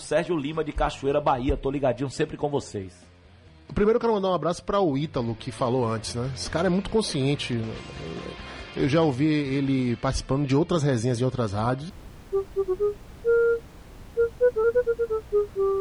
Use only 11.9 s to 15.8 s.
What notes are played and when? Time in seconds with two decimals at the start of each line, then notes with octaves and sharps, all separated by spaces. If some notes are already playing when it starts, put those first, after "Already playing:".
12.32 G4
12.56 G4
12.67 F#4
12.79 G#4
13.25 A#4
14.17 A#4
14.41 B4
14.56 A4
14.64 A#4
14.75 B4
14.86 A#4
14.99 A#4
15.10 A4
15.32 G#4
15.56 G4